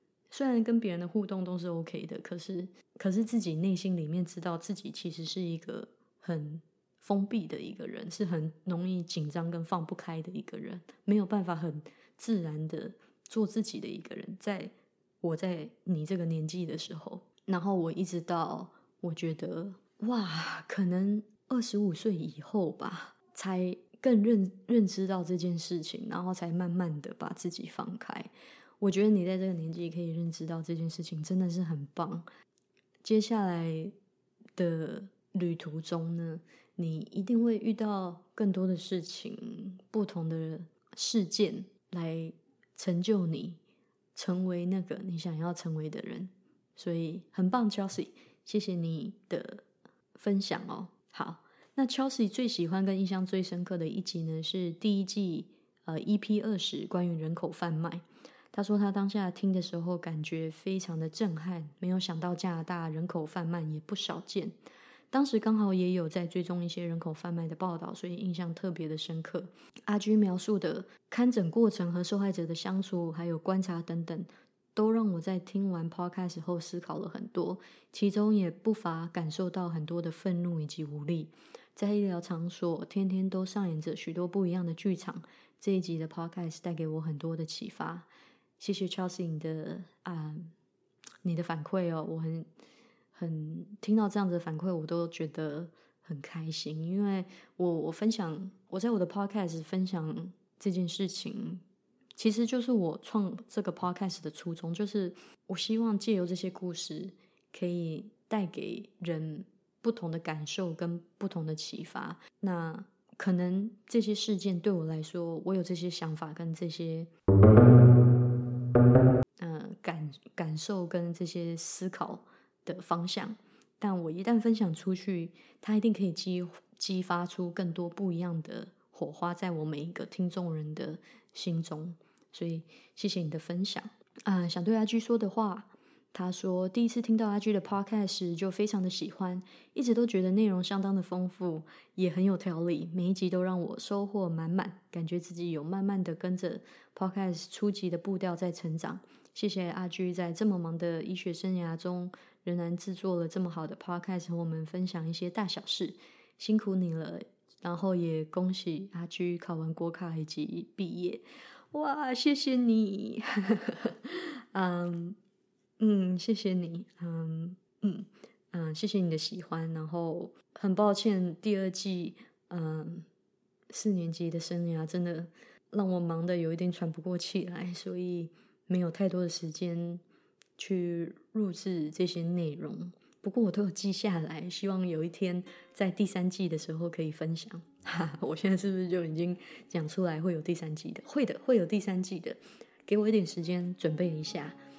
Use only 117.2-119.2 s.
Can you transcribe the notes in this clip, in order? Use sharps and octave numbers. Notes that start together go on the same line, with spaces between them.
G2
A2
B2
B2
C3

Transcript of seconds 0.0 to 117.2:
虽然跟别人的互动都是 OK 的，可是 可是自己内心里面知道自己其实是一个很封闭的一个人，是很容易紧张跟放不开的一个人，没有办法很自然的做自己的一个人，在。我在你这个年纪的时候，然后我一直到我觉得哇，可能二十五岁以后吧，才更认认知到这件事情，然后才慢慢的把自己放开。我觉得你在这个年纪可以认知到这件事情，真的是很棒。接下来的旅途中呢，你一定会遇到更多的事情，不同的事件来成就你。成为那个你想要成为的人，所以很棒，Chelsea，谢谢你的分享哦。好，那 Chelsea 最喜欢跟印象最深刻的一集呢，是第一季 呃 EP 二十关于人口贩卖。他说他当下听的时候感觉非常的震撼，没有想到加拿大人口贩卖也不少见。当时刚好也有在追踪一些人口贩卖的报道，所以印象特别的深刻。阿居描述的看诊过程和受害者的相处，还有观察等等，都让我在听完 podcast 后思考了很多，其中也不乏感受到很多的愤怒以及无力。在医疗场所，天天都上演着许多不一样的剧场。这一集的 podcast 带给我很多的启发。谢谢 Charles 你的啊，你的反馈哦，我很。很听到这样子的反馈，我都觉得很开心，因为 我我分享我在我的 podcast 分享这件事情，其实就是我创这个 podcast 的初衷，就是 我希望借由这些故事，可以带给人不同的感受跟不同的启发。那可能这些事件对我来说，我有这些想法跟这些